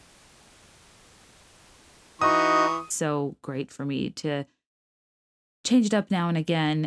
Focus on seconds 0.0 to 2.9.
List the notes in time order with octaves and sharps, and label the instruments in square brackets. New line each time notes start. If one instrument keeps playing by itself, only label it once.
[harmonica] E3 C#6 [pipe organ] D#4 F#4 D#5 [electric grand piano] D#6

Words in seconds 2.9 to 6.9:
so great for me to change it up now and again